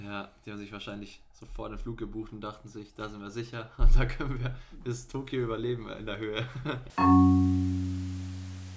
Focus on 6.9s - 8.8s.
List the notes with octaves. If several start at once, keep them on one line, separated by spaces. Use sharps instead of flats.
F#2 F#3 C#4